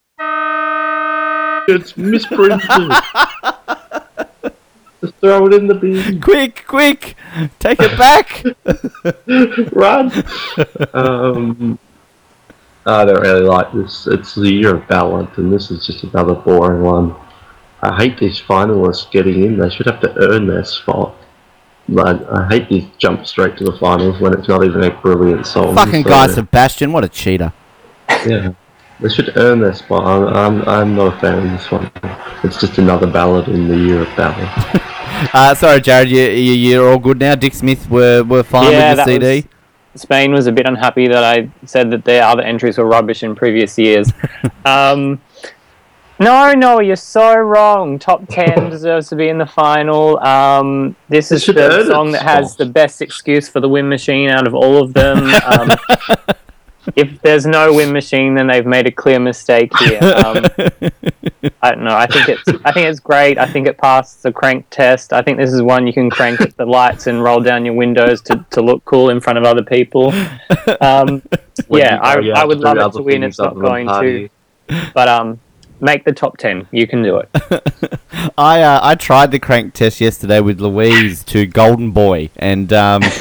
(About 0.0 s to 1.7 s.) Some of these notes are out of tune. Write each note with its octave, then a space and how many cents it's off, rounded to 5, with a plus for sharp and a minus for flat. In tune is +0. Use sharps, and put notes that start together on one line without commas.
D#4 -25 D#5 +40